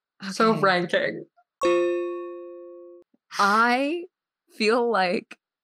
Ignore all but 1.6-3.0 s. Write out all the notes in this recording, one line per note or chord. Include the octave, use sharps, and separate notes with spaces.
F4 C5 C#6